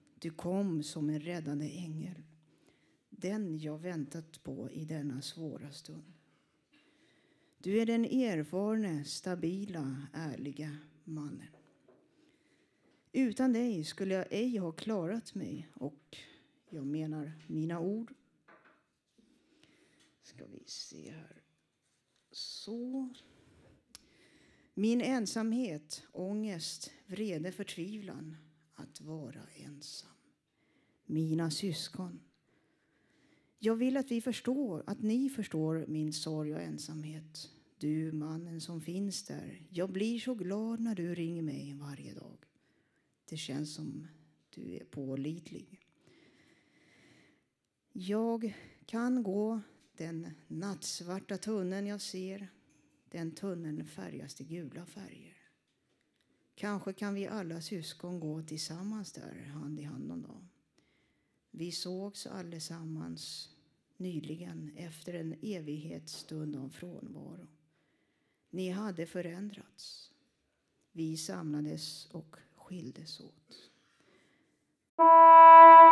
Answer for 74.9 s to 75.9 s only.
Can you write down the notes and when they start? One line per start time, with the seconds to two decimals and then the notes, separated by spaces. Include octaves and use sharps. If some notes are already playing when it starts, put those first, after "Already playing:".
75.01 E4